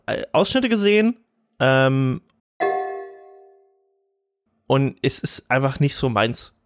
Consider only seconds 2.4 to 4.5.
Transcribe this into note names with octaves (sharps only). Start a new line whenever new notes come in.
G4 A#4 D#5 F5 F#5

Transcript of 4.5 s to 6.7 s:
und es ist einfach nicht so meins.